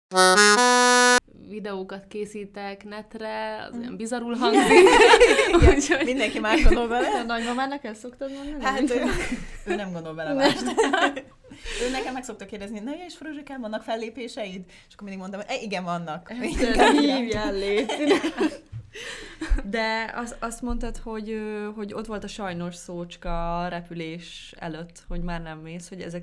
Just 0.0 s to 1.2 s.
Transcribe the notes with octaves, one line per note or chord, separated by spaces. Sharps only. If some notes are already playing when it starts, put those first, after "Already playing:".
F#3
G#3
B3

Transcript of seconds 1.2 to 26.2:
videókat készítek netre, az olyan bizarul hangzik. Úgyhogy... Mindenki más gondol vele. A nagymamának ezt szoktad mondani? Hát ő, ő nem gondol vele mást. Ő nekem meg szokta kérdezni, na és Fruzsikám, vannak fellépéseid? És akkor mindig mondom, hogy e, igen, vannak. Hívjál légy. De az, azt mondtad, hogy, hogy ott volt a sajnos szócska a repülés előtt, hogy már nem mész, hogy ezek